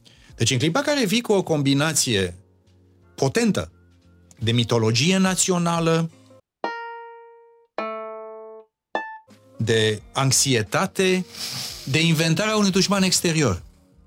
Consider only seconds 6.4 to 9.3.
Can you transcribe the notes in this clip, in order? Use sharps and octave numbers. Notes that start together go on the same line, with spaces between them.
A#4
A3
A5